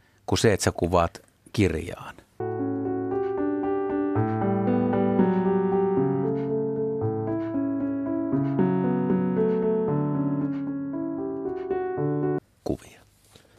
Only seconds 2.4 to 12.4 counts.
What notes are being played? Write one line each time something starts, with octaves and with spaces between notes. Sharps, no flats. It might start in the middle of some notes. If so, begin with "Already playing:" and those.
Already playing: A2 A3 F#4
C#4
F#4
G4
D4
G4
D4
A2
G3
B3
G3
F#3
G4
G4
C#3
A3
A3
A3
A2
E4
C#4
C#4
E4
C#3
F#3
B3
F#3
A3
A3
D3
C#4
C#4
C#4
E4
G4
F#4
F#4
D3
F#4